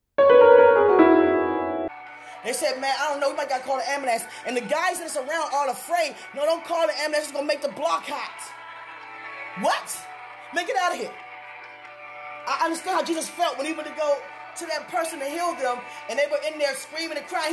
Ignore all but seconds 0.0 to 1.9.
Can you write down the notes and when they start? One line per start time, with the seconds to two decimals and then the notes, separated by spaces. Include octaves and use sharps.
0.18 C#5
0.30 B4
0.41 A#4
0.58 A#4
0.76 G#4
0.88 F#4
0.99 E4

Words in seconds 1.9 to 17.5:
They said, man, I don't know, we might got to call the ambulance. And the guys that's around are afraid. No, don't call the ambulance, it's gonna make the block hot. What? Make it out of here. I understand how Jesus felt when he went to go to that person to heal them, and they were in there screaming and crying.